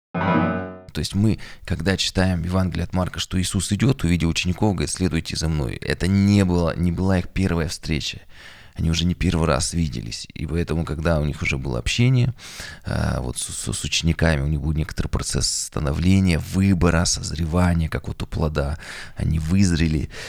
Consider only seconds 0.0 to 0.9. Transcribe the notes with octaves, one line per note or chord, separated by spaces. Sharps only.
F#2
G2
F#2
A#2
F#2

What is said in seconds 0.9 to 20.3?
То есть мы, когда читаем Евангелие от Марка, что Иисус идет, увидел учеников, говорит, следуйте за мной. Это не, было, не была их первая встреча они уже не первый раз виделись. И поэтому, когда у них уже было общение, э, вот с, с учениками, у них был некоторый процесс становления, выбора, созревания, как вот у плода, они вызрели,